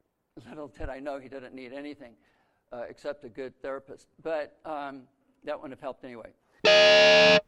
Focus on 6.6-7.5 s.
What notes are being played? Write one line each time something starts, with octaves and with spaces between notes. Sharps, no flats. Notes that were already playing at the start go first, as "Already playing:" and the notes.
A4 D#5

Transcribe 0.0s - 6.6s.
little did I know he didn't need anything uh, except a good therapist, but um, that wouldn't have helped anyway.